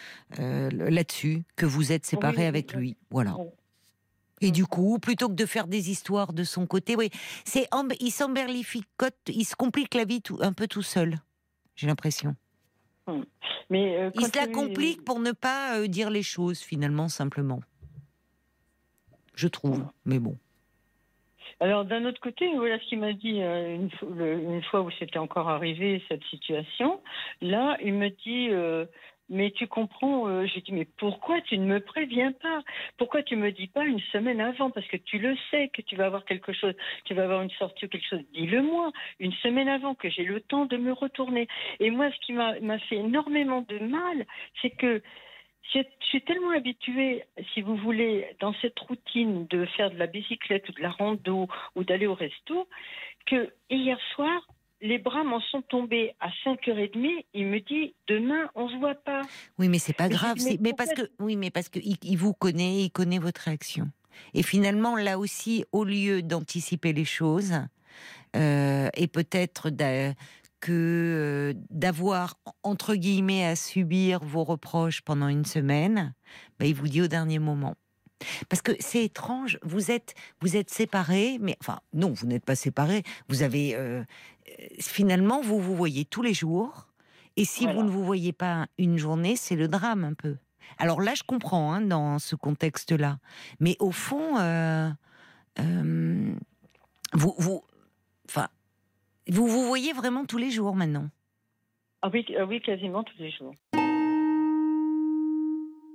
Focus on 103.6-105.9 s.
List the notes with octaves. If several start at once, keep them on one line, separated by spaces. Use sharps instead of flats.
D#4 A5